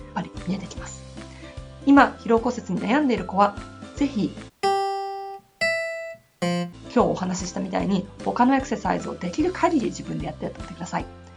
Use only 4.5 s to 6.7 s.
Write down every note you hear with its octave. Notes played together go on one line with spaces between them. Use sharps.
G4
E5
F3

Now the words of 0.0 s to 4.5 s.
ぱり見えてきます。今、疲労骨折に悩んでいる子は、ぜひ